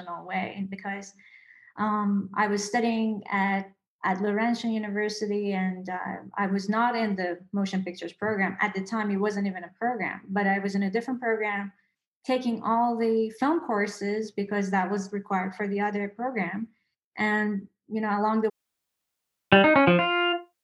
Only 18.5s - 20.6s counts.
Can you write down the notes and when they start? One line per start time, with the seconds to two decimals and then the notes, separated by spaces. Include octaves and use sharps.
19.52 G3
19.64 D#4
19.76 C#4
19.87 F3
19.99 F4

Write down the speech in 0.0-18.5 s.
way because um, I was studying at at Laurentian University and uh, I was not in the motion pictures program at the time. It wasn't even a program, but I was in a different program, taking all the film courses because that was required for the other program. And you know, along the